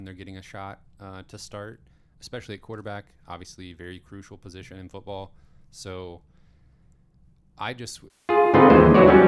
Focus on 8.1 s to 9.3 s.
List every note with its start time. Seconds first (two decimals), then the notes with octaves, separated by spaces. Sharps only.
8.29 F4 G#4
8.54 G#2 D3 C4 F4 B4 D#5
8.70 D#2 E3 G#3 C5
8.94 D3 F#3 E4 F#4 C#5 D5
9.08 F#3 G3 C#4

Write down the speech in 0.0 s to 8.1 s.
they're getting a shot uh, to start, especially at quarterback. Obviously, very crucial position in football. So, I just